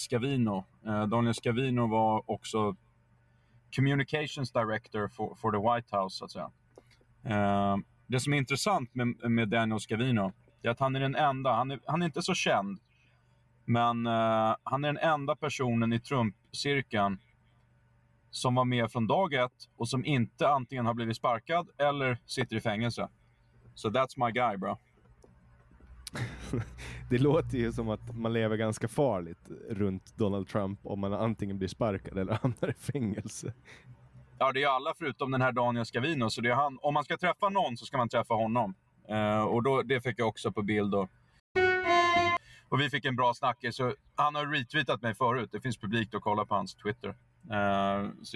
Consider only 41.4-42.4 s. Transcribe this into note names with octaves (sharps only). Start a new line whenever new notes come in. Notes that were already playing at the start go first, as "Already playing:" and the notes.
F#4
F4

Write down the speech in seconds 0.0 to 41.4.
Scavino. Eh, Daniel Scavino var också communications director for, for the White House, så att säga. Eh, det som är intressant med, med Daniel Scavino är att han är den enda, han är, han är inte så känd, men eh, han är den enda personen i Trump-cirkeln som var med från dag ett och som inte antingen har blivit sparkad eller sitter i fängelse. Så so that's my guy, bro. det låter ju som att man lever ganska farligt runt Donald Trump om man antingen blir sparkad eller hamnar i fängelse. Ja, det är alla förutom den här Daniel Scavino. Så det är han, om man ska träffa någon så ska man träffa honom. Uh, och då, Det fick jag också på bild. Och,